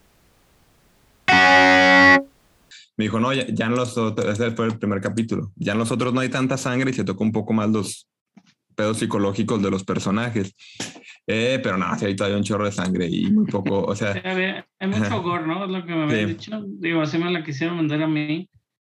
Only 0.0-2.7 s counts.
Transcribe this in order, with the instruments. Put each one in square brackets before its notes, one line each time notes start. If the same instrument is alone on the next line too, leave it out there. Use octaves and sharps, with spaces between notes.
[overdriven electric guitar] C#4 F#4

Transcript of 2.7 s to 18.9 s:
Me dijo, no, ya, ya en los otros, ese fue el primer capítulo, ya en los otros no hay tanta sangre y se tocó un poco más los pedos psicológicos de los personajes. Eh, pero nada, sí hay todavía un chorro de sangre y muy poco, o sea, Sí, había- hay mucho gore, ¿no? Es lo que me habían Sí. dicho. Digo, así me la quisieron vender a mí,